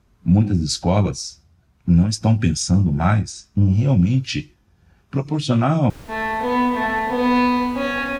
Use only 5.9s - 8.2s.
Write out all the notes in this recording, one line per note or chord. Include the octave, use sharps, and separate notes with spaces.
A3
B3
A3
B3
C#4